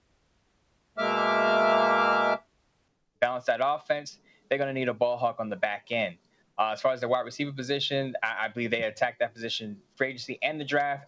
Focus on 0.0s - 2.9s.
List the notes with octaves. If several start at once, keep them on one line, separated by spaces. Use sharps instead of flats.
B2 G#3 A#3 E5 D6 F6